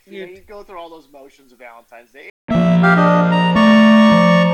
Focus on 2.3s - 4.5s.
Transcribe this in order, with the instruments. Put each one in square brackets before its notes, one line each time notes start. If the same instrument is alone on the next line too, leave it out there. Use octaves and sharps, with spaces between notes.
[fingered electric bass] F3 A#3 [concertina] E5
[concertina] G4 F5
D4 D#5
A#5
[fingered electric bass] A3 [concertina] D5 A#5 C#6
[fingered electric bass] F3